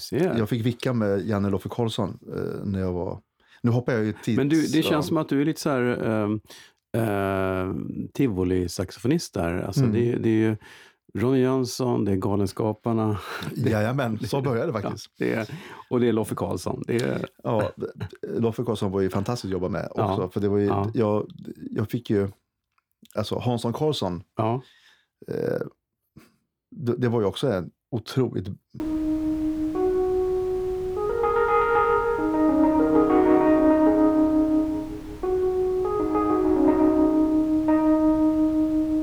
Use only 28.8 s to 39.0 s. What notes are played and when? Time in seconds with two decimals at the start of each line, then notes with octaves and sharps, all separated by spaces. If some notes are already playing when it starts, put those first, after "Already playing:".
Already playing: D#4
29.75 F#4
30.97 G#4
31.09 A#4
31.23 G#4
31.36 A#4
31.48 G#4
31.61 A#4
31.75 G#4
32.18 D#4
32.34 D#4
32.49 C#4
32.64 D#4
32.80 A#4
32.95 G#4
33.10 F#4
33.26 D#4
33.41 D#4
33.56 C#4
33.71 D#4
33.87 G#4
35.23 F#4
35.85 G#4
36.00 D#4
36.15 G#4
36.30 F#4
36.45 D#4
36.56 C#4
36.68 D#4
37.68 D#4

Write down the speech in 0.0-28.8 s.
Eh. Jag fick vicka med Janne Loffe Karlsson eh, när jag var, nu hoppar jag ju tids... Men du, det känns ja. som att du är lite så här uh, tivoli-saxofonist där. Alltså Mm. det, det är ju Ronny Jönsson, det är Galenskaparna. Jajamän, så började det Ja, faktiskt. det är, och det är Loffe Karlsson. Det är, Ja, Loffe Karlsson var ju fantastiskt att jobba med också. Ja. För det var ju, Ja. jag, jag fick ju, alltså Hansson Karlsson, ja, eh, det, det var ju också en otroligt